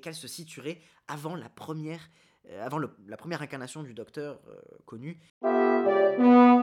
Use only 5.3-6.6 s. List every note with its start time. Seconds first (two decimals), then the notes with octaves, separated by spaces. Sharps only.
5.44 B3 F4 G4 A4 E5
5.85 C#2 G4 D5
6.19 B3